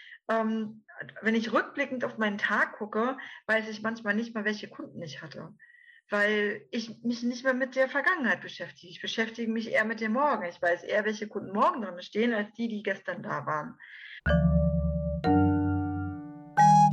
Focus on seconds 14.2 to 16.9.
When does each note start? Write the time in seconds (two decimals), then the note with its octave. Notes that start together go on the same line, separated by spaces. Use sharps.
14.26 D2 D3 E3 F3 D5
15.24 F#2 D4 A#4 F#5 F6
16.57 D#3 G3 G5 G#5